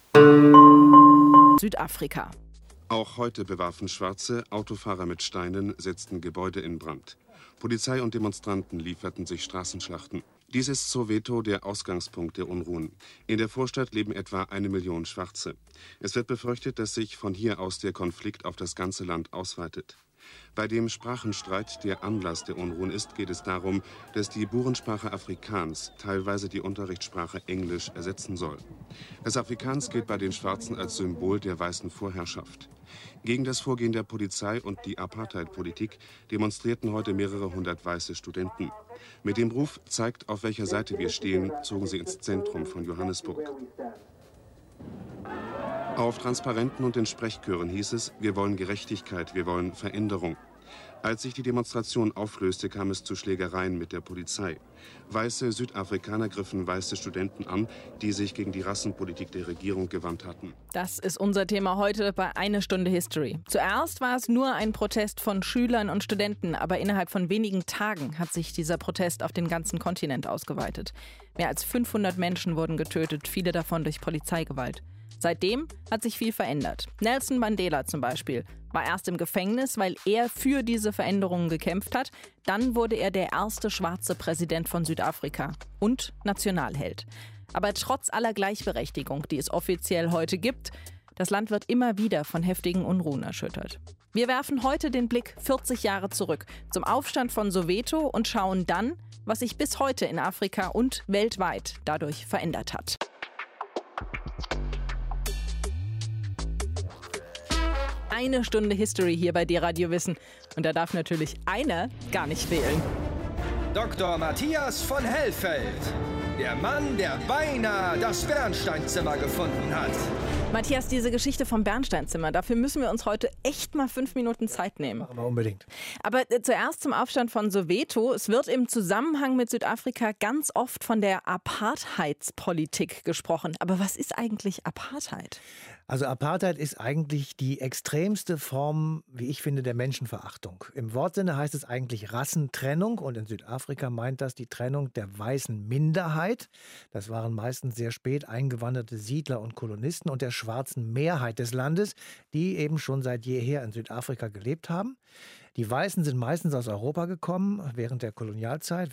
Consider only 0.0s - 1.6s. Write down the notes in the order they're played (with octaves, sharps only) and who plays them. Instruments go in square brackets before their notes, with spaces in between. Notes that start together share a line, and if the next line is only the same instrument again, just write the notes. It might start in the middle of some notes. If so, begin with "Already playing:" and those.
[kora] D3 [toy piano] C6
[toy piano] C6
C6
C6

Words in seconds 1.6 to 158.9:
Südafrika. Auch heute bewarfen Schwarze Autofahrer mit Steinen, setzten Gebäude in Brand. Polizei und Demonstranten lieferten sich Straßenschlachten. Dies ist Soweto der Ausgangspunkt der Unruhen. In der Vorstadt leben etwa eine Million Schwarze. Es wird befürchtet, dass sich von hier aus der Konflikt auf das ganze Land ausweitet. Bei dem Sprachenstreit, der Anlass der Unruhen ist, geht es darum, dass die Burensprache Afrikaans teilweise die Unterrichtssprache Englisch ersetzen soll. Das Afrikaans gilt bei den Schwarzen als Symbol der weißen Vorherrschaft. Gegen das Vorgehen der Polizei und die Apartheid-Politik demonstrierten heute mehrere hundert weiße Studenten. Mit dem Ruf zeigt, auf welcher Seite wir stehen, zogen sie ins Zentrum von Johannesburg. Auf Transparenten und in Sprechchören hieß es, wir wollen Gerechtigkeit, wir wollen Veränderung. Als sich die Demonstration auflöste, kam es zu Schlägereien mit der Polizei. Weiße Südafrikaner griffen weiße Studenten an, die sich gegen die Rassenpolitik der Regierung gewandt hatten. Das ist unser Thema heute bei Eine Stunde History. Zuerst war es nur ein Protest von Schülern und Studenten, aber innerhalb von wenigen Tagen hat sich dieser Protest auf den ganzen Kontinent ausgeweitet. Mehr als 500 Menschen wurden getötet, viele davon durch Polizeigewalt. Seitdem hat sich viel verändert. Nelson Mandela zum Beispiel war erst im Gefängnis, weil er für diese Veränderungen gekämpft hat. Dann wurde er der erste schwarze Präsident von Südafrika und Nationalheld. Aber trotz aller Gleichberechtigung, die es offiziell heute gibt, das Land wird immer wieder von heftigen Unruhen erschüttert. Wir werfen heute den Blick 40 Jahre zurück zum Aufstand von Soweto und schauen dann, was sich bis heute in Afrika und weltweit dadurch verändert hat. Eine Stunde History hier bei dir Radio Wissen. Und da darf natürlich einer gar nicht fehlen. Dr. Matthias von Hellfeld. Der Mann, der beinahe das Bernsteinzimmer gefunden hat. Matthias, diese Geschichte vom Bernsteinzimmer, dafür müssen wir uns heute echt mal fünf Minuten Zeit nehmen. Machen wir unbedingt. Aber äh, zuerst zum Aufstand von Soweto. Es wird im Zusammenhang mit Südafrika ganz oft von der Apartheidspolitik gesprochen. Aber was ist eigentlich Apartheid? Also Apartheid ist eigentlich die extremste Form, wie ich finde, der Menschenverachtung. Im Wortsinne heißt es eigentlich Rassentrennung und in Südafrika meint das die Trennung der weißen Minderheit. Das waren meistens sehr spät eingewanderte Siedler und Kolonisten und der schwarzen Mehrheit des Landes, die eben schon seit jeher in Südafrika gelebt haben. Die Weißen sind meistens aus Europa gekommen, während der Kolonialzeit,